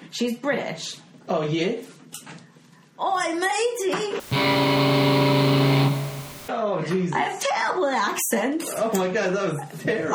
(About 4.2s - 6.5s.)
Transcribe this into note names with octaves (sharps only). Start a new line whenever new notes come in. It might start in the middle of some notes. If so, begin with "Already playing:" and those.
C#3 G3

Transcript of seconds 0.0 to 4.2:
She's British. Oh yeah. Oh, matey.